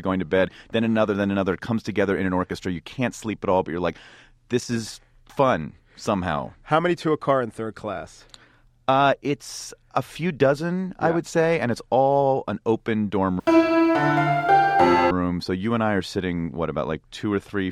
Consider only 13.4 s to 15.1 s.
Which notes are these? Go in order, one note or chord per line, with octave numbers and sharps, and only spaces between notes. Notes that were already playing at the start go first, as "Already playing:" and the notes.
E4
D3
F5
G4
F2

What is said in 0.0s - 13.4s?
going to bed, then another, then another. It comes together in an orchestra. You can't sleep at all, but you're like, this is fun somehow. How many to a car in third class? Uh, it's a few dozen, I would say, and it's all an open dorm